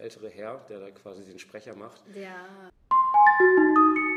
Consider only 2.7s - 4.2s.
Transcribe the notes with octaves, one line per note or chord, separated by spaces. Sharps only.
C6
G#5
A6
F#4
D#4
D#6
C#7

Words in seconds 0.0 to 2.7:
ältere Herr, der da quasi den Sprecher macht, ja.